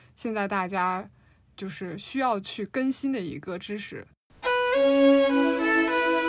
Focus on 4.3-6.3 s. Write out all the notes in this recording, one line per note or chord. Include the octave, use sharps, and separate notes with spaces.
B4
C#4 C#5
E4 B4
A4
B4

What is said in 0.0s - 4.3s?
现在大家就是需要去更新的一个知识。